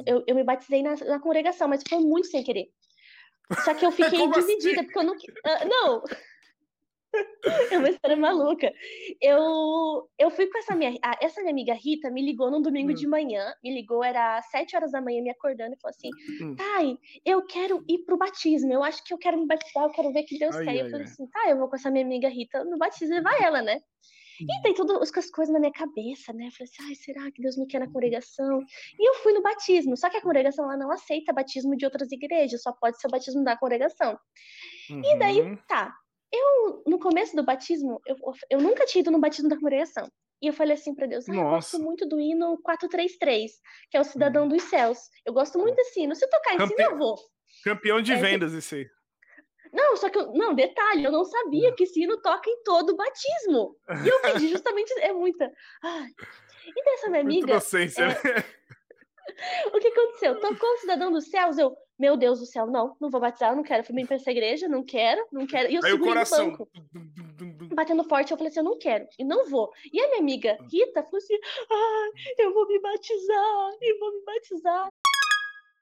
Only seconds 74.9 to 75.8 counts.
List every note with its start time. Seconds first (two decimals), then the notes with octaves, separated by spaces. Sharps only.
75.05 C#6
75.14 G#6
75.22 D#6
75.31 G#6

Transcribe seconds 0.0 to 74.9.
Eu, eu me batizei na, na congregação, mas foi muito sem querer. Só que eu fiquei Como assim? dividida, porque eu não. Ah, não! É uma história maluca. Eu, eu fui com essa minha. Essa minha amiga Rita me ligou num domingo hum. de manhã. Me ligou, era às 7 horas da manhã, me acordando, e falou assim: hum. Thay, eu quero ir pro batismo. Eu acho que eu quero me batizar, eu quero ver que Deus ai, quer. Ai, eu falei ai. assim: tá, eu vou com essa minha amiga Rita no batismo e vai ela, né? E tem todas as coisas na minha cabeça, né? Eu falei assim, ai, será que Deus me quer na congregação? E eu fui no batismo, só que a congregação lá não aceita batismo de outras igrejas, só pode ser o batismo da congregação. Uhum. E daí, tá. Eu, no começo do batismo, eu, eu nunca tinha ido no batismo da congregação. E eu falei assim para Deus, ah, eu gosto muito do hino 433, que é o Cidadão dos Céus. Eu gosto muito desse hino. Se eu tocar esse hino, eu vou. Campeão de é, vendas, esse aí. Não, só que eu, não, detalhe, eu não sabia que sino toca em todo batismo. E eu pedi justamente, é muita. E dessa minha amiga. Inocência, é, né? O que aconteceu? Tocou o cidadão dos céus, eu, meu Deus do céu, não, não vou batizar, não quero, fui bem pra essa igreja, não quero, não quero. E eu Aí o coração. banco, batendo forte, eu falei assim, eu não quero, e não vou. E a minha amiga Rita falou assim, ah, eu vou me batizar, e vou me batizar.